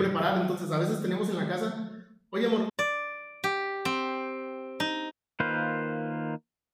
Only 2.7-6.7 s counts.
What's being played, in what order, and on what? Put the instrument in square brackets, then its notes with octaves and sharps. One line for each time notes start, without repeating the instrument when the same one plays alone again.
[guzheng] D5
G4
C4
D#4
[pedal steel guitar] D#3 A#3 F4 B4 C5